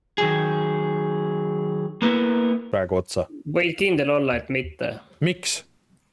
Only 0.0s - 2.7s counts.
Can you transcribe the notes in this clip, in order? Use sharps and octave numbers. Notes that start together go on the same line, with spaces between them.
D#3 F#3 G#4
A#3 B3 E4 A#4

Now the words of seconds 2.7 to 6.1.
praegu otsa? võid kindel olla, et mitte. miks?